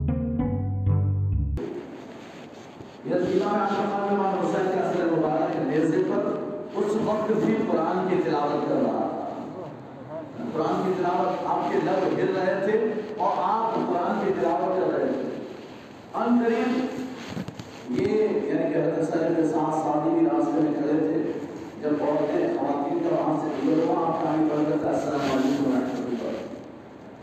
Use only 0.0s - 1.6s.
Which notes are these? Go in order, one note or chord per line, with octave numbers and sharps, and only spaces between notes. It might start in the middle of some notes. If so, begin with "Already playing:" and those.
Already playing: D#2 C#3
A#3 C4
G1 B3 C#4
G2 D3
C#2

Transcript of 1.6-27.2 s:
یہ امام اعظم امام حسین کے اثر مبارک کے نیزے پر اس وقت بھی قرآن کی تلاوت کر رہا تھا۔ قرآن کی تلاوت آپ کے لب گر رہے تھے اور آپ قرآن کی تلاوت کر رہے تھے۔ ان قریب یہ یعنی کہ حضرت صاحب کے ساتھ ساتھی بھی راستے میں کھڑے تھے۔ جب عورتیں خواتین کا وہاں سے گزر ہوا آپ کا پڑھ کر السلام علیکم ورحمۃ اللہ